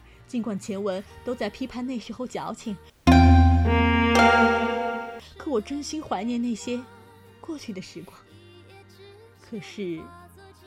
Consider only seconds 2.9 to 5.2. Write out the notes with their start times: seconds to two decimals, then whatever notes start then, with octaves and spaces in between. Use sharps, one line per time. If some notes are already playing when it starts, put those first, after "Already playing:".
3.07 E2 C4 F4 G5
3.67 A#3
4.15 G4 B4 F5